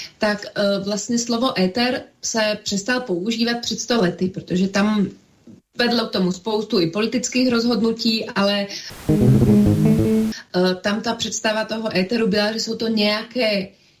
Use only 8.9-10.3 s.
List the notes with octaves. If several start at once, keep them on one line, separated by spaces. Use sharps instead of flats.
D#3 G#3
B2
C3
A2
A#2
A2 G#3
G#2 D#3
A3
A2
A3